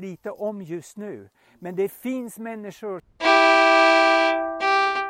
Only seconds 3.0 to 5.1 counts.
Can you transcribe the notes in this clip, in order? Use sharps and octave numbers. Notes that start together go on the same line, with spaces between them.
E4 G4
G4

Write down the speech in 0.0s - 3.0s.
lite om just nu. Men det finns människor